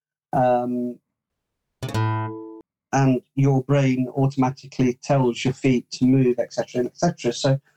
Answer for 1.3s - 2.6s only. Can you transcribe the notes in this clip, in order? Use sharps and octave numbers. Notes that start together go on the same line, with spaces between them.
C3
C#3
A2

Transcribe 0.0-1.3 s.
Um,